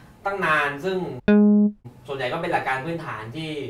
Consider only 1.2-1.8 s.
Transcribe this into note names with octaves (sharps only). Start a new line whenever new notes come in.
G#3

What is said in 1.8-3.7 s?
ส่วนใหญ่ก็เป็นหลักการพื้นฐานที่